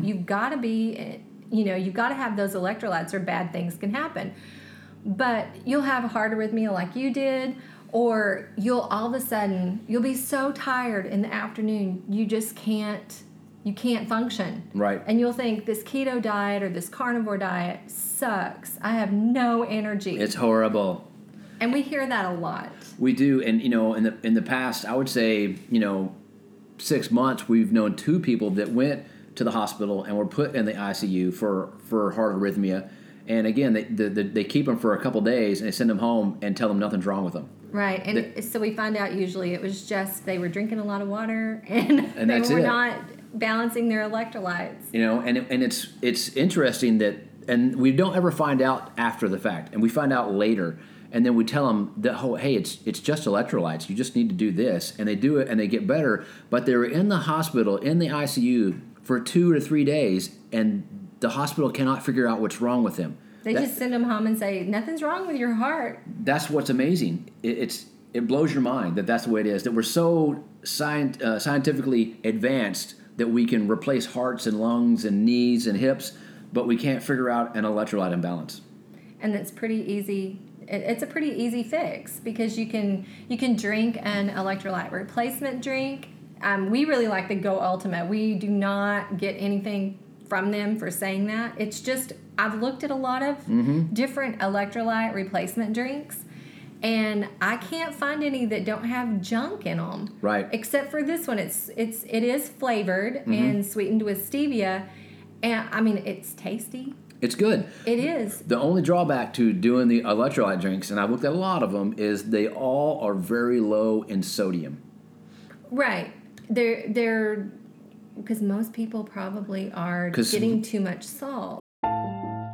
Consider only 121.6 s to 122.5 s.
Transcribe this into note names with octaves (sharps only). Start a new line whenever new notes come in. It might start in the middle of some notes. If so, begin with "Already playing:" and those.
A2 F5 A5
G3
A2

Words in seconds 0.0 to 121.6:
you've got to be you know, you've got to have those electrolytes or bad things can happen. But you'll have a heart arrhythmia like you did or you'll all of a sudden you'll be so tired in the afternoon you just can't you can't function. Right. And you'll think this keto diet or this carnivore diet sucks. I have no energy. It's horrible. and we hear that a lot. We do, and you know, in the in the past, I would say, you know, six months, we've known two people that went to the hospital and were put in the ICU for for heart arrhythmia. And again, they the, the, they keep them for a couple days and they send them home and tell them nothing's wrong with them. Right. And so we find out usually it was just they were drinking a lot of water and, And they were it. not balancing their electrolytes. you know and and it's it's interesting that and we don't ever find out after the fact and we find out later and then we tell them that oh hey it's it's just electrolytes you just need to do this and they do it and they get better but they were in the hospital in the ICU for 2 to 3 days and the hospital cannot figure out what's wrong with them They That- just send them home and say nothing's wrong with your heart. that's what's amazing. It, it's it blows your mind that that's the way it is. That we're so scient, uh, scientifically advanced that we can replace hearts and lungs and knees and hips, but we can't figure out an electrolyte imbalance. and it's pretty easy it's a pretty easy fix because you can you can drink an electrolyte replacement drink. Um, we really like the go ultimate we do not get anything from them for saying that. It's just i've looked at a lot of different electrolyte replacement drinks and i can't find any that don't have junk in them Right. except for this one it's it's it is flavored mm-hmm. and sweetened with stevia and i mean it's tasty It's good. it is The only drawback to doing the electrolyte drinks, and I've looked at a lot of them, is they all are very low in sodium. Right. They're they're because most people probably are getting too much salt.